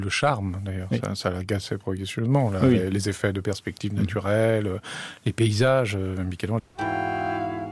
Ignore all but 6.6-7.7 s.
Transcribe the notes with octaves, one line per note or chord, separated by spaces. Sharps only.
E2 G#2 E4 F#4 F5 G5